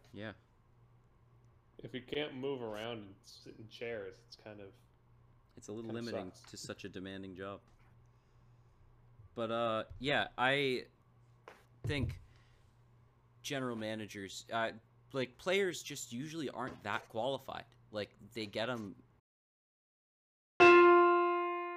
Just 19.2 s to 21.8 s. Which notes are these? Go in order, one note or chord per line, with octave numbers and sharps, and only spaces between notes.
F4 E7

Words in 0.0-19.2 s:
Yeah. If you can't move around and sit in chairs, it's kind of It's a little limiting sucks. to such a demanding job. But uh, yeah, I think general managers, uh, like players, just usually aren't that qualified. Like they get them